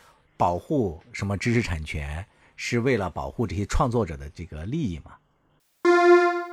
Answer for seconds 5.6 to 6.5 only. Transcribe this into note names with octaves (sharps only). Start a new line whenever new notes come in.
F4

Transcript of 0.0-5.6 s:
保护什么知识产权是为了保护这些创作者的这个利益嘛？